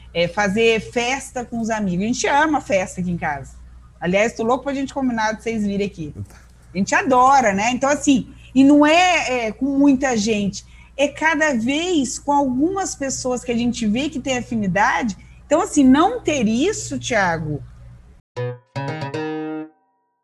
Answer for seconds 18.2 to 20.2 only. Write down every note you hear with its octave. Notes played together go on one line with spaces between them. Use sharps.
B2
C#3
D#3
C#3
D#3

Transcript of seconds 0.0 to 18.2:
é, fazer festa com os amigos. A gente ama festa aqui em casa. Aliás, estou louco para a gente combinar de vocês virem aqui. A gente adora, né? Então, assim, e não é, é com muita gente, é cada vez com algumas pessoas que a gente vê que tem afinidade. Então, assim, não ter isso, Tiago,